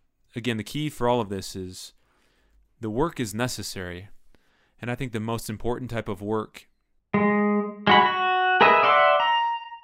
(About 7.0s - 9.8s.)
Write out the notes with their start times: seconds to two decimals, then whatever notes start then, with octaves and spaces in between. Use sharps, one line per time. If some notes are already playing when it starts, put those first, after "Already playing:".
7.14 G#3
7.87 G#3 F#4 B5
8.06 F#4
8.61 G#4 A#4 B4 D#5 E5
8.83 D5 E5 F#5 C6 D6
9.20 A#5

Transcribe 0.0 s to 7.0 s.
again, the key for all of this is the work is necessary. And I think the most important type of work